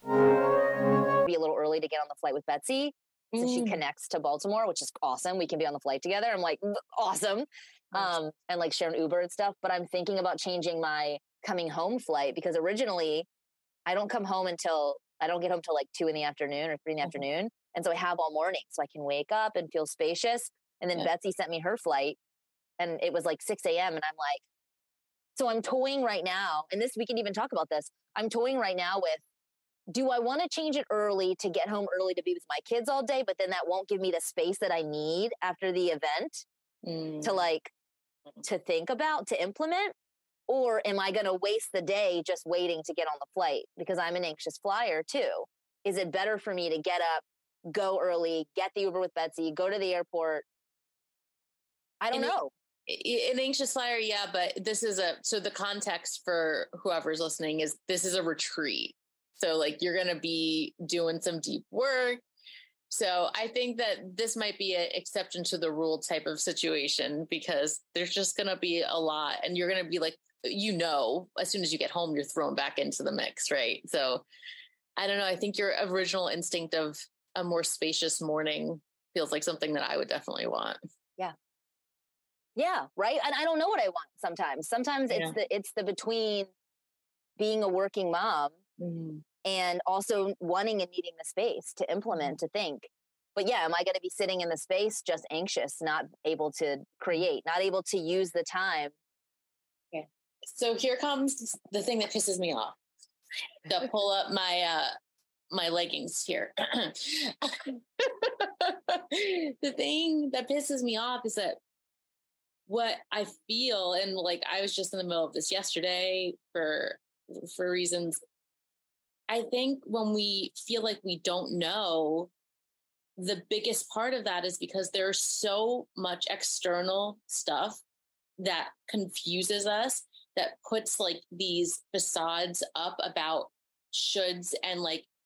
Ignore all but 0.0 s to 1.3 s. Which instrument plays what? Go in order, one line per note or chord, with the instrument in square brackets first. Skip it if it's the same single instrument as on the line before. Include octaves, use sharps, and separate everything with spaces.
[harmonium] C#3 G#3 C4 A#4
C5
C#5
D#5
C#3 G#3 C4 C#5
C#5
C#5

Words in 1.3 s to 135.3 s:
be a little early to get on the flight with Betsy. So mm. she connects to Baltimore, which is awesome. We can be on the flight together. I'm like, awesome. Um, and like share an Uber and stuff. But I'm thinking about changing my coming home flight because originally I don't come home until I don't get home till like two in the afternoon or three in the mm-hmm. afternoon. And so I have all morning so I can wake up and feel spacious. And then yeah. Betsy sent me her flight and it was like 6 a.m. And I'm like, so I'm toying right now. And this, we can even talk about this. I'm toying right now with do I want to change it early to get home early to be with my kids all day? But then that won't give me the space that I need after the event mm. to like, to think about, to implement. Or am I going to waste the day just waiting to get on the flight because I'm an anxious flyer too? Is it better for me to get up, go early, get the Uber with Betsy, go to the airport? I don't know. An anxious flyer, yeah, but this is a so the context for whoever's listening is this is a retreat. So like you're going to be doing some deep work. So I think that this might be an exception to the rule type of situation because there's just going to be a lot and you're going to be like you know, as soon as you get home, you're thrown back into the mix, right? So I don't know. I think your original instinct of a more spacious morning feels like something that I would definitely want. Yeah. Yeah, right. And I don't know what I want sometimes. Sometimes yeah. it's the it's the between being a working mom mm-hmm. And also wanting and needing the space to implement, mm-hmm. to think. But yeah, am I going to be sitting in the space just anxious, not able to create, not able to use the time Yeah. so here comes the thing that pisses me off. To pull up my uh my leggings here. the thing that pisses me off is that what I feel, and like I was just in the middle of this yesterday for for reasons. I think when we feel like we don't know, the biggest part of that is because there's so much external stuff that confuses us that puts like these facades up about shoulds and like